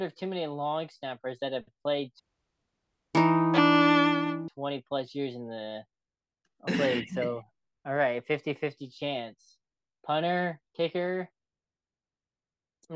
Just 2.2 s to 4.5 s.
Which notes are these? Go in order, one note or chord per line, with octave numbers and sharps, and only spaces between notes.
E3 D#4
D4